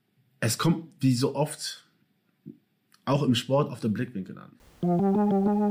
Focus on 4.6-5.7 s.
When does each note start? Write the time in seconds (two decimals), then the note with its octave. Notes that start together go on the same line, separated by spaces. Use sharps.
4.83 F3
4.99 G3
5.15 G#3
5.31 G3
5.46 G#3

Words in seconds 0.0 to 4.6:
es kommt wie so oft auch im Sport auf den Blickwinkel an.